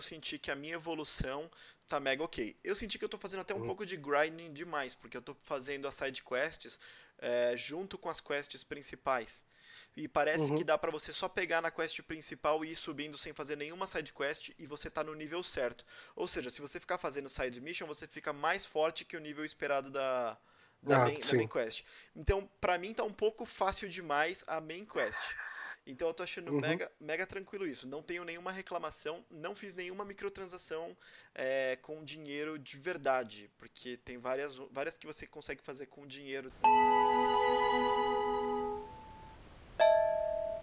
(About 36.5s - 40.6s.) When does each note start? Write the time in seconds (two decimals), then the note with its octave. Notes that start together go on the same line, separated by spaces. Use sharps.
36.64 B3 G#4 A5 B5
39.80 D#5 E5 A5